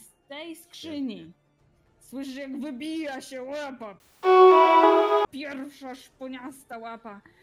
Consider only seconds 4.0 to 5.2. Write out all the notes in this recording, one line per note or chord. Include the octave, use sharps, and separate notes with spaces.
F#4
E4
G#4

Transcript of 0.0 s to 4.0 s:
z tej skrzyni słyszysz, jak wybija się łapa,